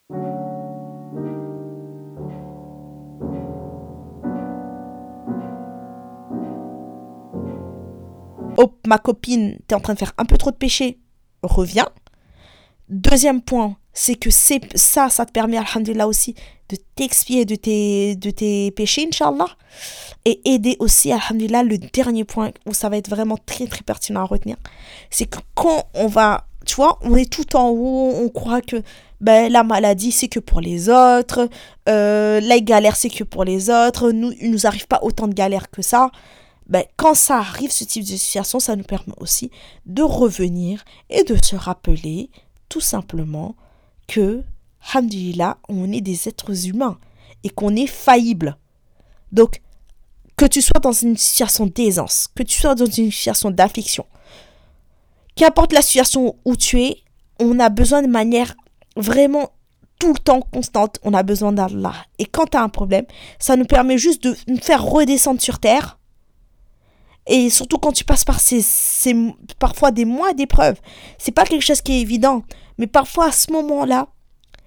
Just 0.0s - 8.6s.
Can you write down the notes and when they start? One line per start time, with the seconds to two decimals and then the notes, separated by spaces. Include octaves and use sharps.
0.10 D3 F#3 A3 C#4 F#4
1.12 D3 G3 A#3 D#4 G4
2.17 D2 D3 F#3
3.20 E1 D2 C#3 F#3 A#3
4.23 A#2 F#3 B3 D4
5.27 A#2 F#3 B3
6.30 A#2 F#3 B3 D#4 G4
7.33 F#1 F2 C3 F3 A#3
8.37 B2 F#3 A3